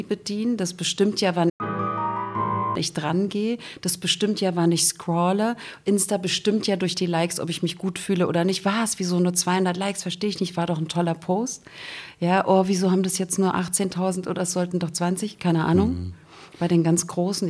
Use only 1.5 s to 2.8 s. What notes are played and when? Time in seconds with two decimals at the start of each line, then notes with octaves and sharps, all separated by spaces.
1.60 A2 E3 G3 D#6
1.79 D6
1.98 A#5
2.16 B5
2.35 A2 E3 G3 C6